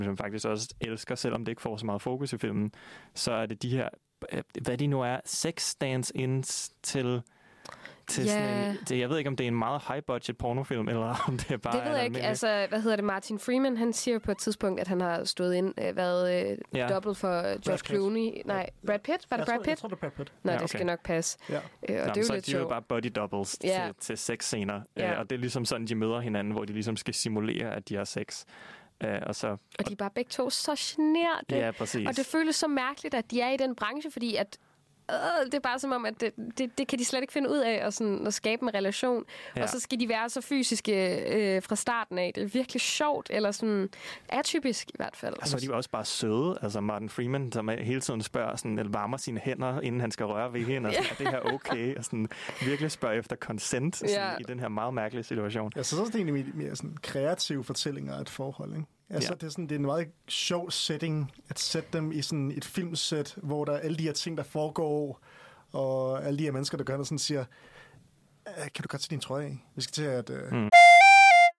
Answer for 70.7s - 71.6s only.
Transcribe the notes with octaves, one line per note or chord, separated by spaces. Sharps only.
F5
G5
F5